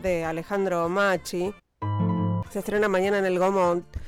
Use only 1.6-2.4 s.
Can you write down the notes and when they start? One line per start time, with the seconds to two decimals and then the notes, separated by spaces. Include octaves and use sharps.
1.82 G#2 B5
1.99 F3 A3
2.09 B5
2.17 G#2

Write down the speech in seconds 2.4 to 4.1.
Se estrena mañana en el Gomont.